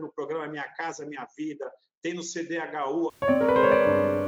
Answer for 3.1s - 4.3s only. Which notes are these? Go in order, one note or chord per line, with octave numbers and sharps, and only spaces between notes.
C#5
C4 D5
A#4
B4
G#3 C5
C#5
D5
G2